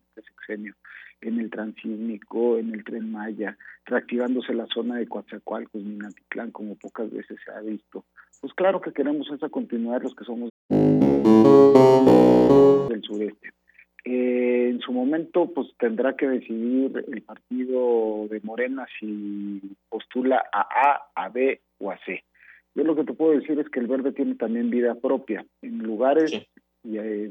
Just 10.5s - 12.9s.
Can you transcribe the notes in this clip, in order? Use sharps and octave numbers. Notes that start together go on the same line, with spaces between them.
G#1
C#2
A2
C#3
C3
B1
C#3